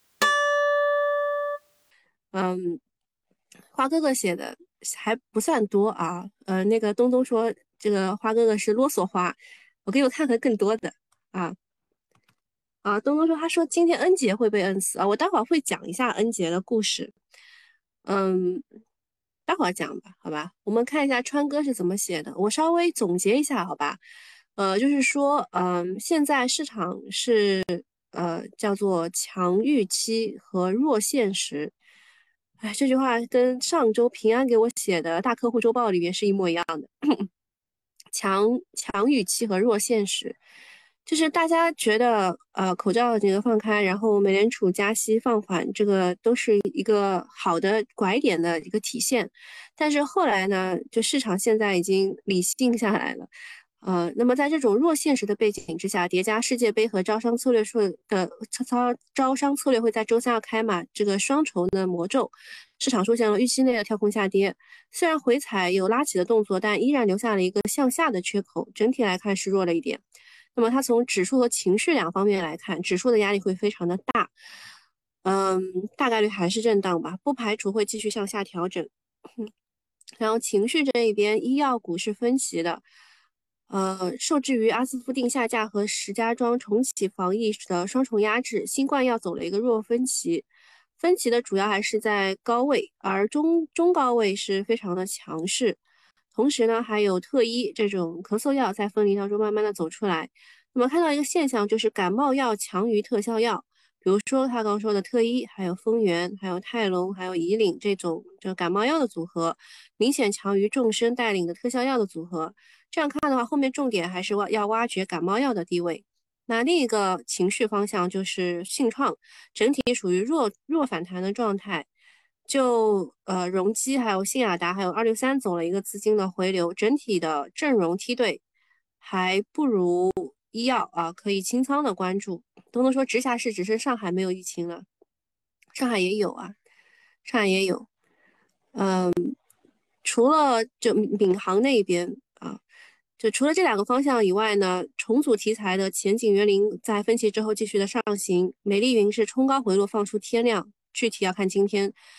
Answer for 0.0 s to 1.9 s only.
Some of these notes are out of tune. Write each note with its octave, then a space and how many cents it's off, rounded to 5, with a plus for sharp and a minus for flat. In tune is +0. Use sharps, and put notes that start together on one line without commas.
D5 -20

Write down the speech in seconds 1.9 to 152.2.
嗯，花哥哥写的还不算多啊。呃，那个东东说这个花哥哥是啰嗦花，我给我看看更多的啊。啊，东东说他说今天恩杰会被摁死啊，我待会儿会讲一下恩杰的故事。嗯。待会儿讲吧，好吧，我们看一下川哥是怎么写的。我稍微总结一下，好吧，呃，就是说，嗯，现在市场是呃叫做强预期和弱现实。哎，这句话跟上周平安给我写的大客户周报里面是一模一样的，强强预期和弱现实。就是大家觉得，呃，口罩这个放开，然后美联储加息放缓，这个都是一个好的拐点的一个体现。但是后来呢，就市场现在已经理性下来了，呃，那么在这种弱现实的背景之下，叠加世界杯和招商策略会的操招商策略会在周三要开嘛，这个双重的魔咒，市场出现了预期内的跳空下跌。虽然回踩有拉起的动作，但依然留下了一个向下的缺口，整体来看是弱了一点。那么它从指数和情绪两方面来看，指数的压力会非常的大，嗯，大概率还是震荡吧，不排除会继续向下调整。然后情绪这一边，医药股是分歧的，呃，受制于阿斯夫定下架和石家庄重启防疫的双重压制，新冠药走了一个弱分歧，分歧的主要还是在高位，而中中高位是非常的强势。同时呢，还有特医这种咳嗽药在分离当中慢慢的走出来。那么看到一个现象，就是感冒药强于特效药，比如说他刚说的特医，还有丰源，还有泰隆，还有乙岭这种这个感冒药的组合，明显强于众生带领的特效药的组合。这样看的话，后面重点还是挖要挖掘感冒药的地位。那另一个情绪方向就是性创，整体属于弱弱反弹的状态。就呃，容积还有信雅达还有二六三走了一个资金的回流，整体的阵容梯队还不如医药啊，可以清仓的关注。东东说直辖市只剩上海没有疫情了，上海也有啊，上海也有。嗯，除了就闵行那边啊，就除了这两个方向以外呢，重组题材的前景园林在分歧之后继续的上行，美丽云是冲高回落放出天量，具体要看今天。